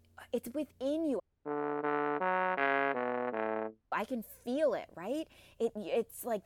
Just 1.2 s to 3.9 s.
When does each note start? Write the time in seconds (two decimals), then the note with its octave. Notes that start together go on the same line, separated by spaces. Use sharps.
1.46 D3
1.83 D3
2.21 F#3
2.57 C#3
2.94 B2
3.32 A2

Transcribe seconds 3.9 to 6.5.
I can feel it, right? It, it's like